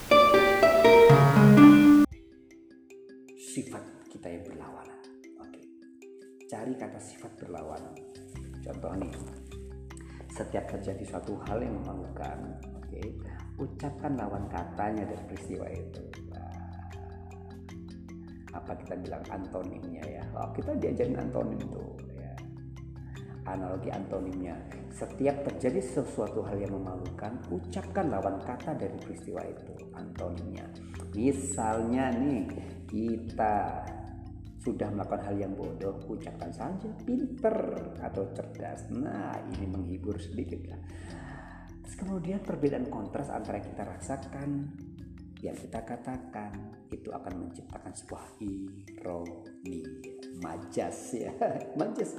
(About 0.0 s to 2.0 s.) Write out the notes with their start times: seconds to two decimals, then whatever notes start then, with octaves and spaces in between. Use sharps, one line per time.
0.11 D5
0.34 G4
0.63 E5
0.85 A#4
1.09 C#3
1.36 G#3
1.57 D4